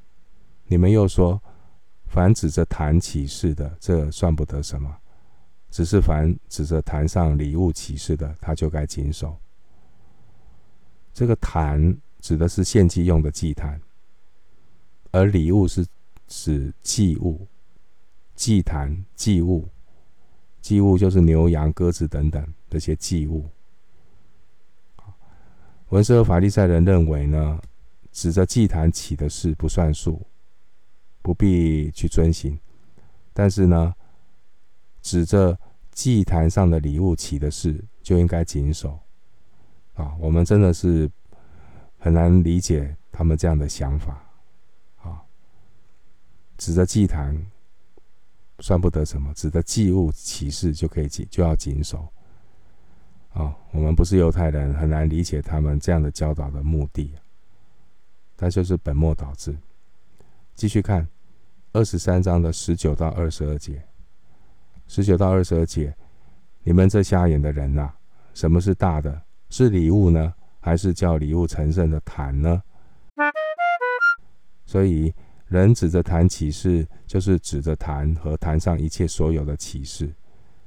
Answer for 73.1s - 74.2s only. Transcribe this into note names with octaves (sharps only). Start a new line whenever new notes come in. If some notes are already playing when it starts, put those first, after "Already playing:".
D4
D#5
F5
B4
F6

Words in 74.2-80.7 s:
所以人指着坛起誓，就是指着坛和坛上一切所有的起誓；